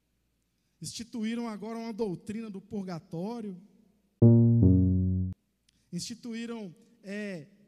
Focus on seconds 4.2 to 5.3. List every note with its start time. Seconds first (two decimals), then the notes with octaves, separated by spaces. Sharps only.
4.22 A#2
4.62 F#2